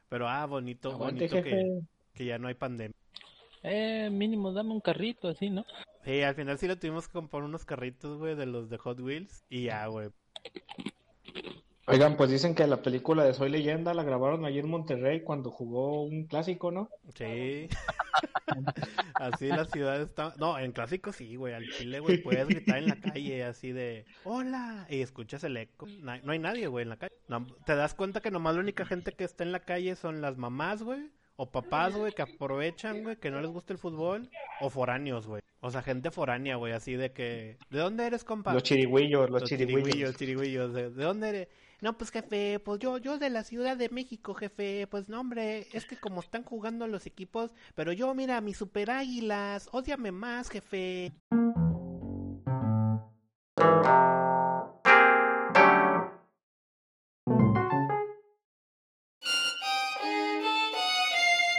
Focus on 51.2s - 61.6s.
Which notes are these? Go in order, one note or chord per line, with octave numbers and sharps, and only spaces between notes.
A#3
E2
F1
F#1
C3
A2
G#1 E3
F2 C3
A#3 C4 G4 G#4 A#4
D3 F#3 G3 A3 C#4 G4
B2 A3
C2 A2 C6
F#4 C6
C#3 A5
G#4
F6 F#6
G5 D#6
D#4 G#4
A4
F#5 D#6
F5 C7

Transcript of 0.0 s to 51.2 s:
Pero ah, bonito, Aguante, bonito que, que ya no hay pandemia. Eh, mínimo, dame un carrito así, ¿no? Sí, al final sí le tuvimos que comprar unos carritos, güey, de los de Hot Wheels. Y ya, güey. Oigan, pues dicen que la película de Soy Leyenda la grabaron allí en Monterrey cuando jugó un clásico, ¿no? Sí. así la ciudad está. No, en clásico sí, güey. Al chile, güey, puedes gritar en la calle así de ¡Hola! Y escuchas el eco. No, hay nadie, güey, en la calle. No, te das cuenta que nomás la única gente que está en la calle son las mamás, güey. O papás, güey, que aprovechan, güey, que no les gusta el fútbol. O foráneos, güey. O sea, gente foránea, güey, así de que... ¿De dónde eres, compa? Los chirigüillos, los, Los chirigüillos. chirigüillos, chirigüillos. ¿De, de dónde eres? No, pues jefe, pues yo, yo de la Ciudad de México, jefe. Pues no, hombre, es que como están jugando los equipos, pero yo, mira, mis super águilas, ódiame más, jefe.